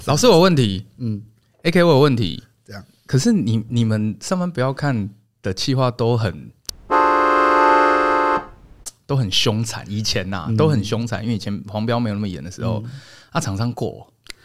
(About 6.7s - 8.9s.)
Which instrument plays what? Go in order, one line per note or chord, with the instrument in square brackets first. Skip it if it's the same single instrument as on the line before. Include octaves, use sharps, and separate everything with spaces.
[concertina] D4 F4 F#4 G#4 A4 C5